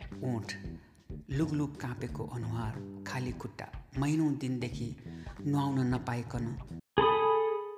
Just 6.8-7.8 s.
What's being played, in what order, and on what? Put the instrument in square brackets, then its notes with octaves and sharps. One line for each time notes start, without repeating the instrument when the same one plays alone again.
[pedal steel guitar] G#4 A4 B5 D#6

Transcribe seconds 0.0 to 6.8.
ओठ लुगलुग काँपेको अनुहार खाली खुट्टा महिनौँ दिनदेखि नुहाउन नपाइकन